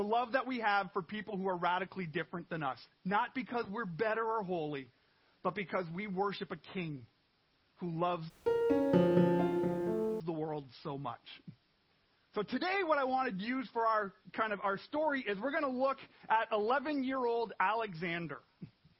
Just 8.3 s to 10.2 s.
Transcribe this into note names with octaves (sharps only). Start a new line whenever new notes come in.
A#4
C#4
F3
F3
F4
F3
A3